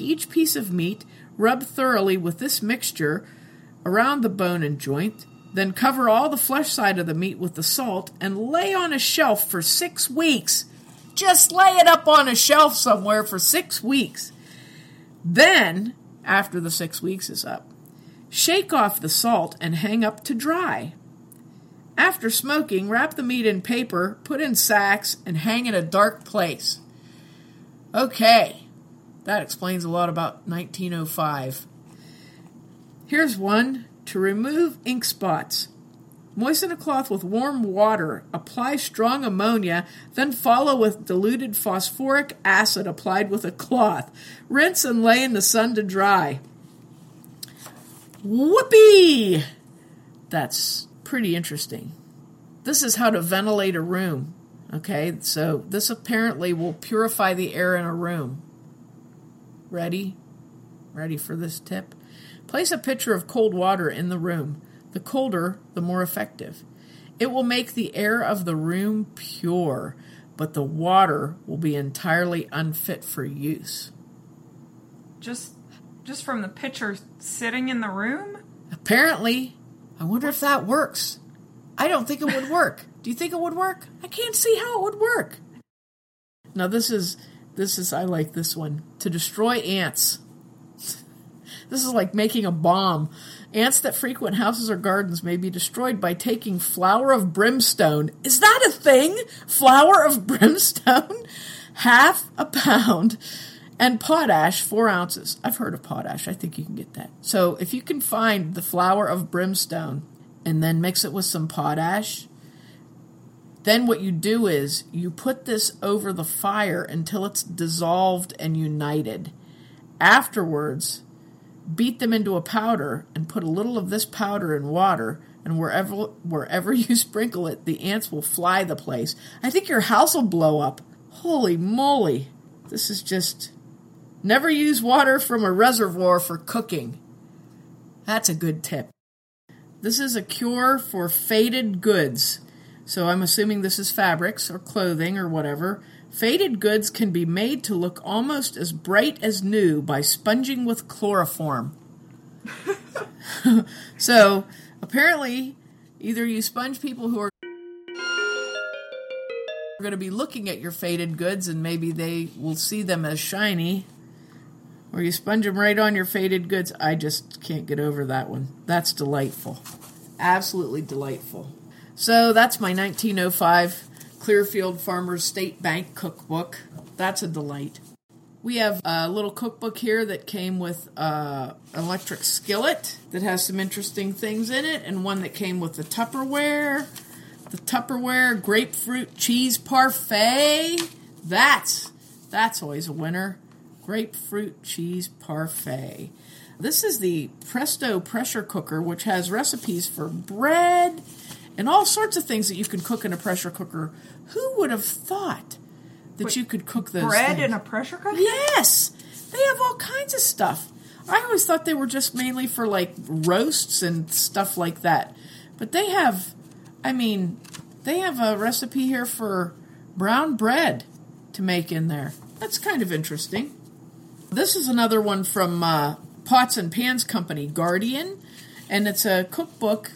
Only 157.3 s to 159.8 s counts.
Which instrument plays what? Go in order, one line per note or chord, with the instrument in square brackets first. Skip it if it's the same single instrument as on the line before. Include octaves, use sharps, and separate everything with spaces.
[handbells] F4
F4
[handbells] F#4 [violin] F6
[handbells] G#4
C5
D#5
C#5
C5
C5
A#4
D#5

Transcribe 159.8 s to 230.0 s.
going to be looking at your faded goods and maybe they will see them as shiny, or you sponge them right on your faded goods. I just can't get over that one. That's delightful. Absolutely delightful. So, that's my 1905 Clearfield Farmers State Bank cookbook. That's a delight. We have a little cookbook here that came with uh, an electric skillet that has some interesting things in it, and one that came with the Tupperware. The Tupperware grapefruit cheese parfait. That's that's always a winner. Grapefruit cheese parfait. This is the Presto pressure cooker, which has recipes for bread and all sorts of things that you can cook in a pressure cooker. Who would have thought that Wait, you could cook those Bread things? in a pressure cooker? Yes, they have all kinds of stuff. I always thought they were just mainly for like roasts and stuff like that, but they have. I mean, they have a recipe here for brown bread to make in there. That's kind of interesting. This is another one from uh, Pots and Pans Company, Guardian, and it's a cookbook